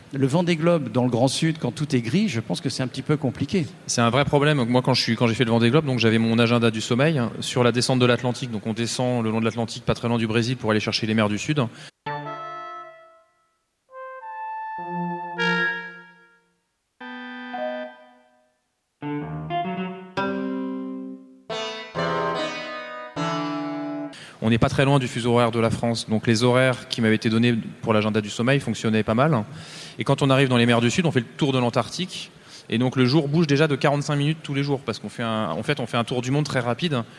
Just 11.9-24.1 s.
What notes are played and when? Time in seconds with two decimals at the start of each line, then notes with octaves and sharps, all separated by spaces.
12.06 D3 A5
12.26 F4 E5
13.91 C5
14.22 A5
14.78 F3
15.38 A#4 G#6
17.01 B3 G5 A5
17.53 D#5 F#5
19.02 D3
19.21 D#2
19.50 F4
19.65 F#3
19.77 F#3
20.17 G3 C4
21.50 A3 B3
21.95 E2 C3 D5
22.35 B3 D#4
23.16 D3 E3 D4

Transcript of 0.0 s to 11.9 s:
Le Vendée Globe dans le Grand Sud, quand tout est gris, je pense que c'est un petit peu compliqué. C'est un vrai problème. Moi, quand j'ai fait le Vendée Globe, donc j'avais mon agenda du sommeil sur la descente de l'Atlantique. Donc on descend le long de l'Atlantique, pas très loin du Brésil, pour aller chercher les mers du Sud.